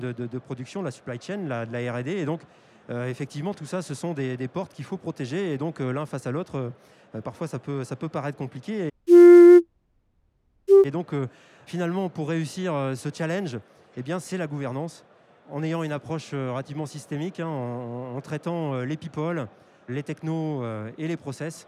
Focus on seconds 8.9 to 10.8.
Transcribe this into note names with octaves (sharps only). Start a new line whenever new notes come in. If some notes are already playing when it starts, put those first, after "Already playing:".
F4
G4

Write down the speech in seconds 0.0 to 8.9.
de, production, la supply chain, la, de la R&D. Et donc, effectivement, tout ça, ce sont des, portes qu'il faut protéger. Et donc, l'un face à l'autre, parfois, ça peut, ça peut paraître compliqué.